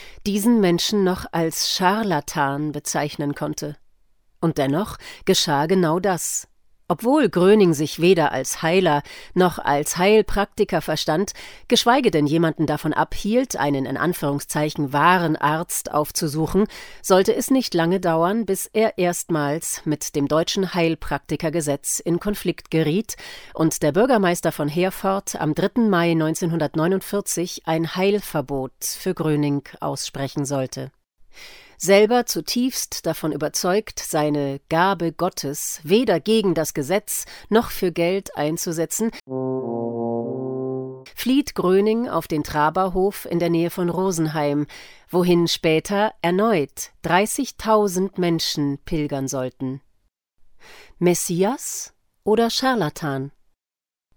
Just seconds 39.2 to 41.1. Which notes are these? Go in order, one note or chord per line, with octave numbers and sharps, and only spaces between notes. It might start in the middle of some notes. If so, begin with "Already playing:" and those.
C3
A#2
A#2
C3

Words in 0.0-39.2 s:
diesen Menschen noch als Scharlatan bezeichnen konnte. Und dennoch geschah genau das. Obwohl Gröning sich weder als Heiler noch als Heilpraktiker verstand, geschweige denn jemanden davon abhielt, einen in Anführungszeichen wahren Arzt aufzusuchen, sollte es nicht lange dauern, bis er erstmals mit dem deutschen Heilpraktikergesetz in Konflikt geriet und der Bürgermeister von Herford am 3. Mai 1949 ein Heilverbot für Gröning aussprechen sollte. Selber zutiefst davon überzeugt, seine Gabe Gottes weder gegen das Gesetz noch für Geld einzusetzen,